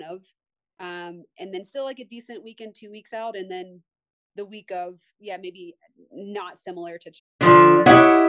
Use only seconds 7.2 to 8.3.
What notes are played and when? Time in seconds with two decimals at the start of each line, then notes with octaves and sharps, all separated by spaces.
7.41 D3 F3
7.86 E4 G4 C#5 D#5 E5 F#5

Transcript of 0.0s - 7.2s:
of, um, and then still like a decent weekend two weeks out, and then the week of yeah maybe not similar to